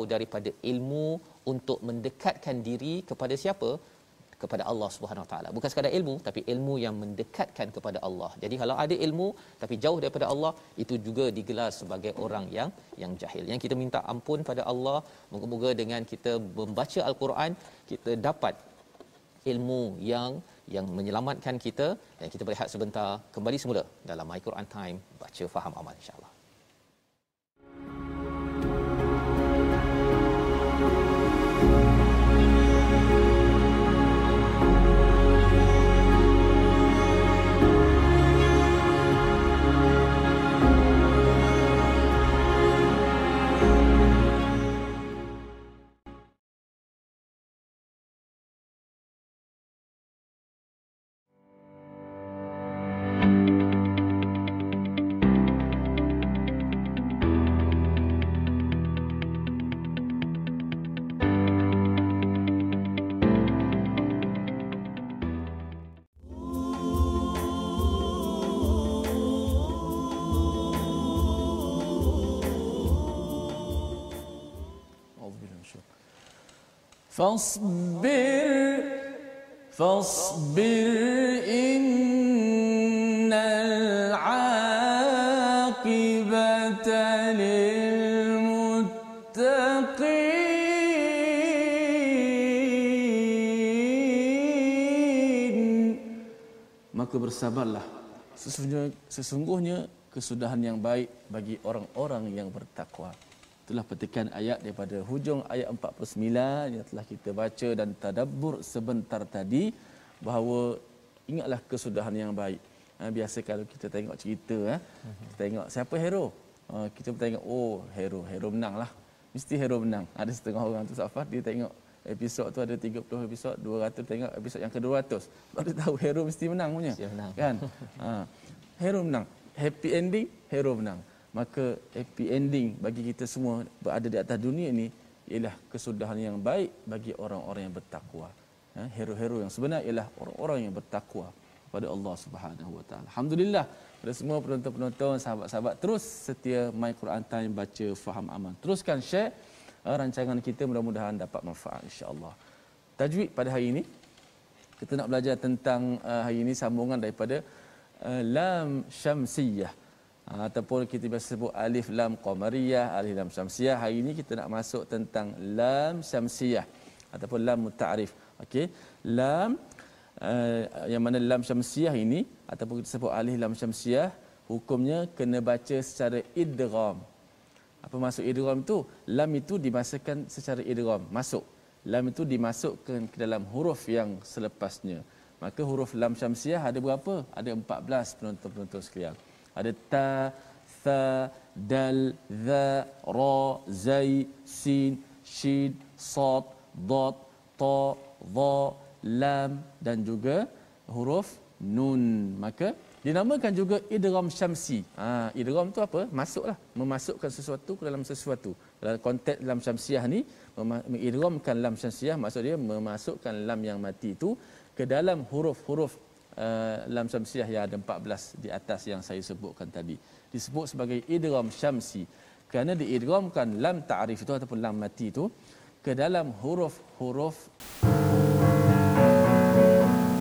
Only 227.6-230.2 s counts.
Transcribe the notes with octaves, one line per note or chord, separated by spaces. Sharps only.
G#1 G2 D3
G#1 G2 D3
G#1 G2 D3
G#1 G2 D3
B2 F#3 A3
B2 F#3 A3
B2 F#3 A3
B2 F#3 A3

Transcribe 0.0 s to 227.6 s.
daripada ilmu untuk mendekatkan diri kepada siapa kepada Allah Subhanahu Wa Taala. Bukan sekadar ilmu tapi ilmu yang mendekatkan kepada Allah. Jadi kalau ada ilmu tapi jauh daripada Allah itu juga digelar sebagai orang yang yang jahil. Yang kita minta ampun pada Allah, moga-moga dengan kita membaca al-Quran kita dapat ilmu yang yang menyelamatkan kita dan kita berehat sebentar kembali semula dalam My Quran Time baca faham amal insya-Allah. فاصبر فاصبر إن العاقبة للمتقين maka bersabarlah sesungguhnya sesungguhnya kesudahan yang baik bagi orang-orang yang bertakwa itulah petikan ayat daripada hujung ayat 49 yang telah kita baca dan tadabbur sebentar tadi bahawa ingatlah kesudahan yang baik. Ha, biasa kalau kita tengok cerita ha, kita tengok siapa hero. Ha, kita tengok oh hero, hero menang lah. Mesti hero menang. Ada setengah orang tu Safar dia tengok episod tu ada 30 episod, 200 tengok episod yang ke-200. Baru tahu hero mesti menang punya. Menang. Kan? Ha, hero menang. Happy ending, hero menang maka happy ending bagi kita semua berada di atas dunia ini ialah kesudahan yang baik bagi orang-orang yang bertakwa. Ha, hero-hero yang sebenar ialah orang-orang yang bertakwa kepada Allah Subhanahu Wa Taala. Alhamdulillah kepada semua penonton-penonton, sahabat-sahabat terus setia My Quran Time baca faham aman. Teruskan share uh, rancangan kita mudah-mudahan dapat manfaat insya-Allah. Tajwid pada hari ini kita nak belajar tentang uh, hari ini sambungan daripada uh, lam syamsiyah ataupun kita biasa sebut alif lam qamariyah alif lam syamsiyah. Hari ini kita nak masuk tentang lam syamsiyah ataupun lam muta'arif okey. Lam uh, yang mana lam syamsiyah ini ataupun kita sebut alif lam syamsiyah hukumnya kena baca secara idgham. Apa maksud idgham tu? Lam itu dimasukkan secara idgham masuk. Lam itu dimasukkan ke dalam huruf yang selepasnya. Maka huruf lam syamsiyah ada berapa? Ada 14 penonton-penonton sekalian ada ta tha dal za ra zai sin shin sad dad ta dha lam dan juga huruf nun. Maka dinamakan juga idgham syamsi. Ha idgham tu apa? Masuklah. Memasukkan sesuatu ke dalam sesuatu. Dalam konteks lam syamsiah ni mengidghamkan lam syamsiah maksud dia memasukkan lam yang mati itu ke dalam huruf-huruf uh, lam syamsiah yang ada 14 di atas yang saya sebutkan tadi disebut sebagai idgham syamsi kerana diidghamkan lam ta'rif itu ataupun lam mati itu ke dalam huruf-huruf